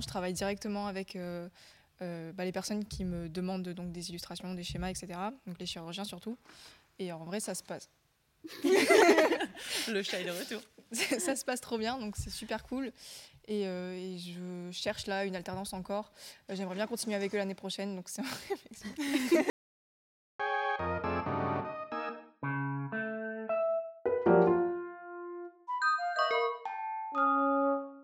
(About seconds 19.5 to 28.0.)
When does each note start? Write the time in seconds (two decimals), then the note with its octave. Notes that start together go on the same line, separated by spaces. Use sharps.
20.40 G#4 C#5 G5 G#5
20.79 F2 A#4 D#5
21.04 F2 A3 C4 G#4 D5 E6
21.26 G2 C#3 F#3 A3 D4 D#4
21.65 D#5
21.92 A#3 D#4 G#5 E6
22.43 C#3
22.92 A3
23.49 E5
24.06 B4
24.26 F3 F#3 A#3 G4 D5
24.47 F4
25.68 B5
25.82 D#6 G6
25.98 F5
26.16 B4 D#5 E5 C#6 D#6 G6
26.31 A#4 F5 B5 C#6
26.65 G5 A5
27.15 C#4 D#6 F6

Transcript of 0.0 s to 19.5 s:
Je travaille directement avec euh, bah, les personnes qui me demandent donc des illustrations, des schémas, etc. Donc les chirurgiens surtout. Et en vrai, ça se passe. Le chat est de retour. ça se passe trop bien, donc c'est super cool. Et, euh, et, je cherche là une alternance encore. Euh, j'aimerais bien continuer avec eux l'année prochaine, donc c'est.